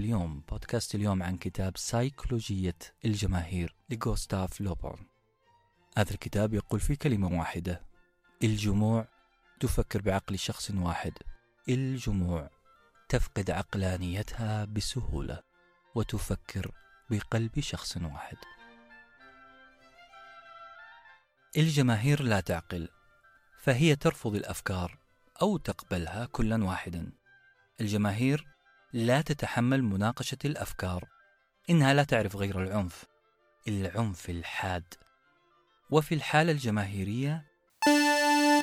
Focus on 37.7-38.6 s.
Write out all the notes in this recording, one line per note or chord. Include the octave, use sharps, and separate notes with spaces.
D4 A5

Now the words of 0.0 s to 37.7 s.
اليوم بودكاست اليوم عن كتاب سيكولوجية الجماهير لغوستاف لوبون. هذا الكتاب يقول في كلمة واحدة الجموع تفكر بعقل شخص واحد. الجموع تفقد عقلانيتها بسهولة وتفكر بقلب شخص واحد. الجماهير لا تعقل فهي ترفض الأفكار أو تقبلها كلا واحدا. الجماهير لا تتحمل مناقشة الأفكار إنها لا تعرف غير العنف العنف الحاد. وفي الحالة الجماهيرية